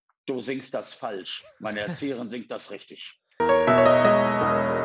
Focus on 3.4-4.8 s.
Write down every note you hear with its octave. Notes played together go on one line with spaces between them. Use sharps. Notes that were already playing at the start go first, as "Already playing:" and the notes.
Already playing: E2 A#4
C#5
B2 E5
C#5
D#5
G#3 D#5
E1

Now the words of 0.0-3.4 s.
du singst das falsch. Meine Erzieherin singt das richtig.